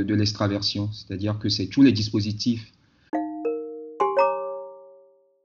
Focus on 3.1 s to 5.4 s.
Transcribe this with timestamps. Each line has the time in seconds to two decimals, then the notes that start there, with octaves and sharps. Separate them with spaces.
3.13 D#4 F5
3.45 A#4
4.00 G4 G#5 C6
4.17 C#5 A#5 D6